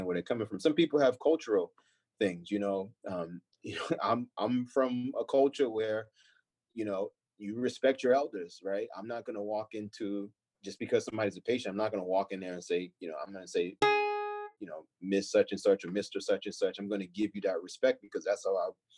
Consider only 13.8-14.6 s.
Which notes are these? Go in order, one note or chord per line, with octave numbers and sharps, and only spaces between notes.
G#4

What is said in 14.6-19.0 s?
you know, Miss such and such or Mister such and such. I'm going to give you that respect because that's how I.